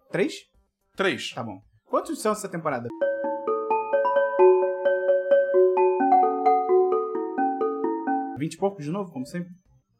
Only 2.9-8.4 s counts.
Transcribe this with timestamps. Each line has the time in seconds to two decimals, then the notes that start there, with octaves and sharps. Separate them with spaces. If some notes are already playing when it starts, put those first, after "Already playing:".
Already playing: E4
3.01 C#5
3.24 D#4
3.47 A4
3.70 A4 A5
3.93 C#5
4.05 B5
4.16 C#5
4.39 F#4 A5
4.62 C#5
4.85 C#5
5.08 C#5
5.31 C#5
5.54 F#4
5.77 F#4 A5
6.00 C#4
6.12 F#5
6.23 A4
6.46 A4 F#5
6.69 F#4
6.92 A4
7.15 E4
7.38 C#4
7.61 A4
7.84 E4
8.07 C#4